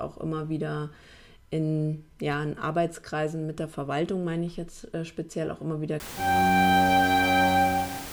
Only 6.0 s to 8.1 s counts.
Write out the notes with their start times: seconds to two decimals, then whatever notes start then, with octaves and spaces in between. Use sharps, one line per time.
6.18 F#2 F#3 G5